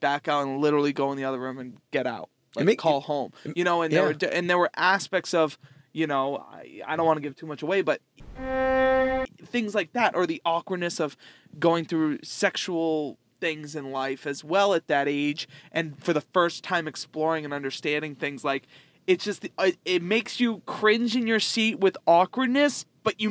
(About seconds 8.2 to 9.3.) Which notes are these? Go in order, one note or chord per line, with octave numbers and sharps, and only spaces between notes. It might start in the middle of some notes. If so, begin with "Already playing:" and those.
C4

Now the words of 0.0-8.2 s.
back out and literally go in the other room and get out like make- call home you know and there were and there were aspects of you know I, I don't want to give too much away but